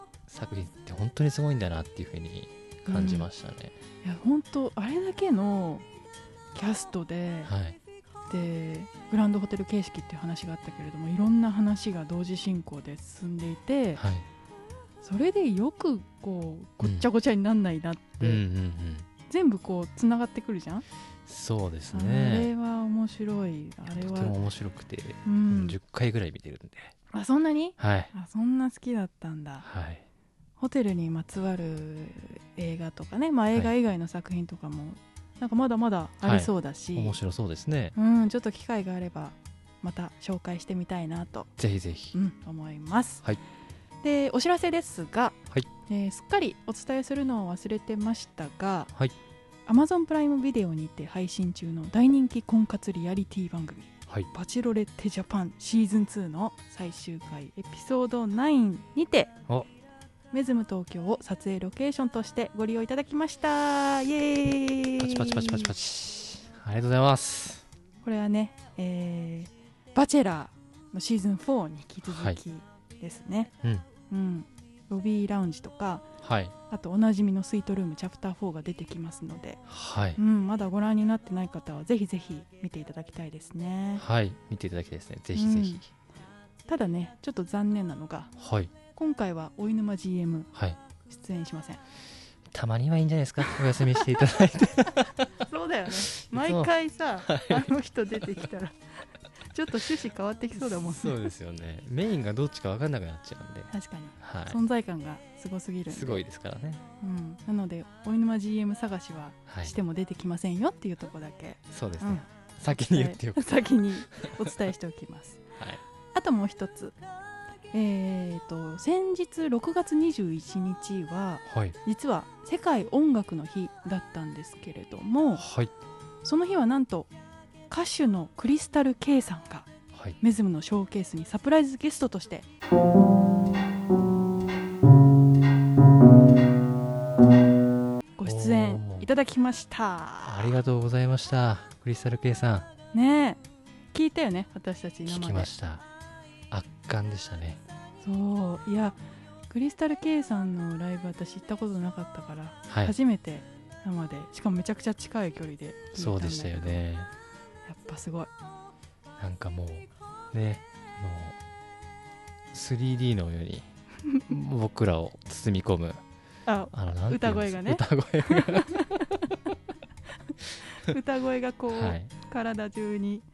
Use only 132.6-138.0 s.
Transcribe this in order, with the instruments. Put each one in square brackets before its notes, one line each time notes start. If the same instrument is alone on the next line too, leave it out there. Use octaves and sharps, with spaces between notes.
[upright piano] F3
G3
F#3
C#3
C#3
B2
B2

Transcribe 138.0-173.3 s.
ご出演いただきました。ありがとうございましたクリスタル K さ ん。ねえ。聞いたよね私たち生聞で。きました。圧巻でしたね。そう。いや クリスタル K さんのライブ私行ったことなかったから、はい。初めて生でしかもめちゃくちゃ近い距離でそうでしたよね。やっぱすごい。なんかもうねも う 3D のように 僕らを包み込むああの歌声がね。歌声が。歌声がこう、はい。体中に。